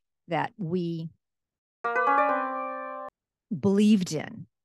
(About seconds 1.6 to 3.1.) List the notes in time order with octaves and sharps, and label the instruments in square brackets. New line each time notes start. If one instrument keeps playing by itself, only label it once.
[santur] A#3
B4
C#4
D5
C4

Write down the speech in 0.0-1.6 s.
that we